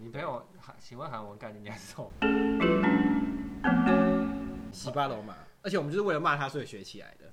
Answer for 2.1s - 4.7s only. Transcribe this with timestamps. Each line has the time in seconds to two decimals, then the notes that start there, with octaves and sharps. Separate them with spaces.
2.22 A3 C#4 G#4 A4
2.60 F3 G3 E4 F4 G4 B4
2.83 A3 C#4 D4
3.64 F3 A3 B3 C4
3.86 A3 C#4 F#4 C#5 G#5 D6